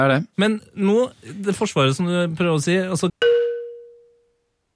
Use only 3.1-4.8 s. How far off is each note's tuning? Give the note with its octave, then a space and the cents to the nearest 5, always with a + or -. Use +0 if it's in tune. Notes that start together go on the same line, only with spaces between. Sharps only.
A#4 +30